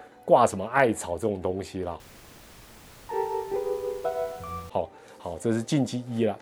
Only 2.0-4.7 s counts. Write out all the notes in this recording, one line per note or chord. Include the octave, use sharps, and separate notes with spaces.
G4 A4 A#4 A5 A#5
G4 G#4 B4
B4 E5 F#5
F2 D6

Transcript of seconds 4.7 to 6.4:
好，好，这是禁忌一了。